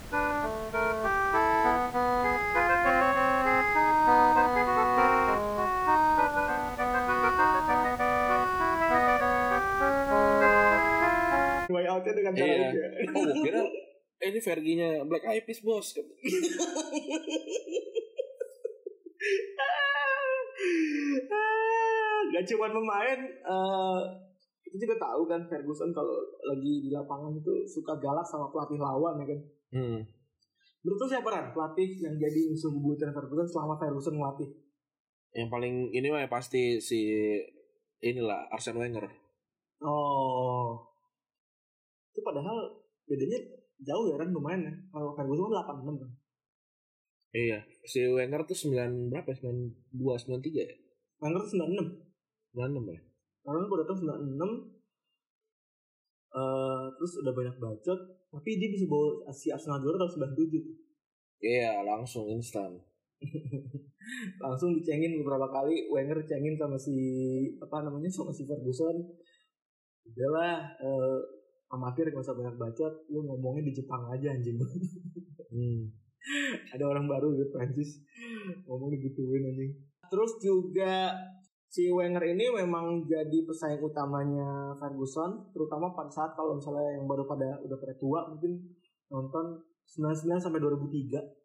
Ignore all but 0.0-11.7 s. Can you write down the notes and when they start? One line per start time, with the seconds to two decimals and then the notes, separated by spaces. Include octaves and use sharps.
0.12 D4 B4
0.42 A3
0.73 A3 A#4
1.04 G4
1.33 E4 A4
1.64 B3
1.93 B3
2.24 G#4
2.55 F4 B4
2.69 C5
2.85 C4 C#5
3.00 C#5
3.15 C4
3.45 G#4
3.75 D#4
4.06 B3
4.36 B3 C5
4.56 G#4
4.67 F#4
4.77 A4
4.97 C4 A#4
5.27 G#3
5.57 F#4
5.87 D#4
6.17 D4 B4
6.36 B4
6.48 B3 C5
6.78 B3 D5
6.94 C5
7.08 F#4 B4
7.23 A#4
7.38 D#4 C5
7.54 C#5
7.68 B3 D5
7.85 D#5
7.99 B3 D5
8.29 F#4
8.59 E4
8.81 E5
8.90 B3 D#5
9.07 D5
9.20 B3 C#5
9.51 G4
9.80 C#4
10.10 G#3
10.41 G#4 C5
10.71 E4
11.01 F4
11.31 C#4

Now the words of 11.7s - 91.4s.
way outnya dengan cara Iya. itu Oh gue kira eh ini Fergie-nya Black Eyed Peas bos. Ah, Gak cuma pemain eh kita juga tahu kan Ferguson kalau lagi di lapangan itu suka galak sama pelatih lawan ya kan Hmm. Menurut lu siapa kan pelatih yang jadi musuh bebuyutan Ferguson selama Ferguson melatih Yang paling ini mah ya pasti si inilah Arsene Wenger. oh itu padahal bedanya jauh ya kan lumayan ya kalau Ferguson kan 86 kan Iya, si Wenger tuh 9 berapa? 92 93 ya? Wenger tuh 96 96 ya? Orang gue datang 96 eh terus udah banyak bacot tapi dia bisa bawa si Arsenal juara tahun 97 tuh. Iya, langsung instan. langsung dicengin beberapa kali Wenger cengin sama si apa namanya sama si Ferguson udahlah eh, amatir gak usah banyak bacot lu ngomongnya di Jepang aja anjing Hmm. ada orang baru di Prancis ngomong digituin anjing terus juga si Wenger ini memang jadi pesaing utamanya Ferguson terutama pada saat kalau misalnya yang baru pada udah pada tua mungkin nonton 99 sampai 2003